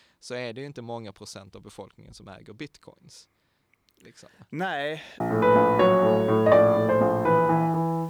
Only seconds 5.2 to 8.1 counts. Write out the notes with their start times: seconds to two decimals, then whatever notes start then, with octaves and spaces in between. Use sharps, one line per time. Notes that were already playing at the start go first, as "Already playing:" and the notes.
Already playing: A#1
5.31 A2
5.42 B4
5.55 A#1
5.79 F#3 C#5
6.03 A2
6.28 A2
6.46 D#5
6.52 A#1 D5
6.77 A2
6.89 C5
7.01 A#1
7.25 E3 B4
7.49 E3
7.74 E3